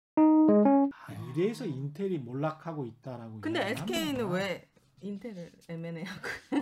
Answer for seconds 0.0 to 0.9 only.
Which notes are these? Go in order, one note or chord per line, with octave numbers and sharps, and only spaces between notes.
D#4
G#3
C#4